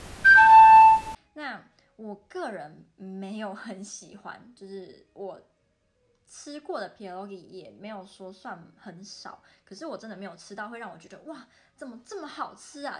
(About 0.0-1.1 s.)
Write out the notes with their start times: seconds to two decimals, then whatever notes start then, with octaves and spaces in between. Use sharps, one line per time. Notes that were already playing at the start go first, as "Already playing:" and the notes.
0.24 G6
0.36 A5
0.48 A5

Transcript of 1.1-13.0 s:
那我个人没有很喜欢，就是我。吃过的 pierogi 也没有说算很少，可是我真的没有吃到会让我觉得哇，怎么这么好吃啊？